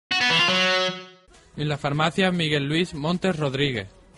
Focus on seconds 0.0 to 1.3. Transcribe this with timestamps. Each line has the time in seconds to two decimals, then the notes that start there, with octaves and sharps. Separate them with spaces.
0.11 F#4
0.21 B3
0.30 E3
0.39 F4
0.48 F#3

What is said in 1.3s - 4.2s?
y la farmacia Miguel Luis Montes Rodríguez,